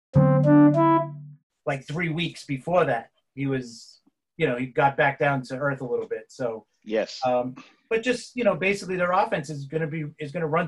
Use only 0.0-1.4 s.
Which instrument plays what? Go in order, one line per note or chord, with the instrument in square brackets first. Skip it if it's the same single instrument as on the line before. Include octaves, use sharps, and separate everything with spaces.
[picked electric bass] D3 F#3 B3 [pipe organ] C4
[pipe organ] D4
E4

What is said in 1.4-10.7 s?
like three weeks before that. He was you know, he got back down to earth a little bit. So yes, um, but just you know, basically their offense is going to be is going to run